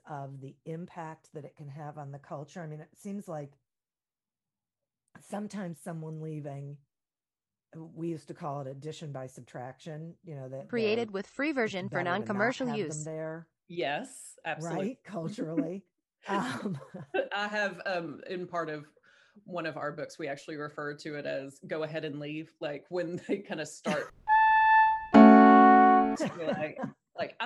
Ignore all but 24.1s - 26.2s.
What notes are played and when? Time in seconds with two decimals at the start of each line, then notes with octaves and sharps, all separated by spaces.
24.29 A5
25.14 A3 C#4 F#4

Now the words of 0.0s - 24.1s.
of the impact that it can have on the culture. I mean it seems like sometimes someone leaving we used to call it addition by subtraction you know that created with free version for non-commercial use. there. Yes absolutely. Right culturally. Um, i have um in part of one of our books we actually refer to it as go ahead and leave like when they kind of start